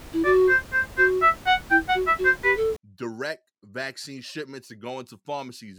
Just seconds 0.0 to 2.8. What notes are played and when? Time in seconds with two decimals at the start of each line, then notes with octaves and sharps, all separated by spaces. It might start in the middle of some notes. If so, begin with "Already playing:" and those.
0.13 E4
0.24 F#4 D5
0.49 C5
0.73 C5
0.98 F#4 C5
1.22 E5
1.46 F#5
1.70 E4 G5
1.88 F#5
1.95 F#4
2.07 E5
2.19 F#4
2.24 C5
2.43 G4 B4
2.57 A4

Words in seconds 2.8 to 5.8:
direct vaccine shipments are going to pharmacies.